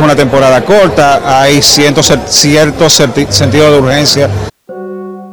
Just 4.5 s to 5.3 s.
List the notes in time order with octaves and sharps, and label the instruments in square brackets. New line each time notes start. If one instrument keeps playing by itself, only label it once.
[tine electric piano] G3 [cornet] F#4 [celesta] C5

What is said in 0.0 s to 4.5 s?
es una temporada corta, hay cierto, cierto sentido de urgencia